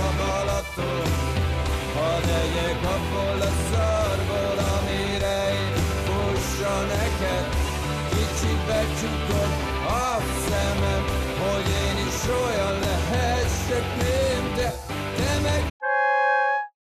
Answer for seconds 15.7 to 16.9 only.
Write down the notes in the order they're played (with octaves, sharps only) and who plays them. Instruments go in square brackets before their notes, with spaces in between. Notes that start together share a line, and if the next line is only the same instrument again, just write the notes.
[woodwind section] C5 C#5 [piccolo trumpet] G#5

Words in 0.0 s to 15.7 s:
a Balaton, hadd egyek abból a szarból, amire én fussa neked, kicsit becsukod a szemem, hogy én is olyan lehessek, mint te, te meg